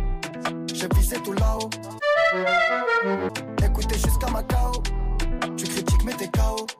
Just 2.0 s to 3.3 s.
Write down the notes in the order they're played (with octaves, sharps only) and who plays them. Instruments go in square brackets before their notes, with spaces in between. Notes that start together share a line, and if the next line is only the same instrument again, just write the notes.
[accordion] D5
E5
F#3
F5
E5
B3
A#4
G3
F#2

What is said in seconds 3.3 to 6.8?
écoutez jusqu'à Macao. Tu critiques mais t'es KO.